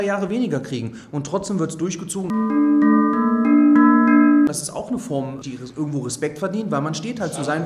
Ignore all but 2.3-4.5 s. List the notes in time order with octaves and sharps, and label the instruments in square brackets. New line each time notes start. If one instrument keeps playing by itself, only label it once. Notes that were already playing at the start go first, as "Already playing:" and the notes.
Already playing: [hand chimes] A3
D4
A3
A#3
D4
A#3
D4